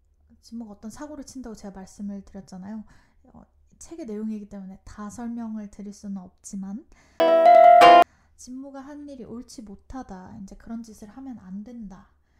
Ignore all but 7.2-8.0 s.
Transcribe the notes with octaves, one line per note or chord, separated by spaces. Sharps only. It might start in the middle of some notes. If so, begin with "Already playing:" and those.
Already playing: G3 B3 E4
E5
F5
E5
F5
E3 G#3 C4 F4